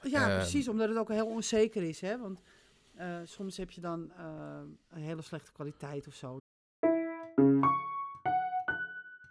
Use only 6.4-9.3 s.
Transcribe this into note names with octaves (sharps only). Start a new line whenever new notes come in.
E4
C#3
C#6
F#5
F#6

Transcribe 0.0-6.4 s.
Ja, Eh, precies, omdat het ook heel onzeker is. Hè? Want eh, soms heb je dan eh, een hele slechte kwaliteit of zo.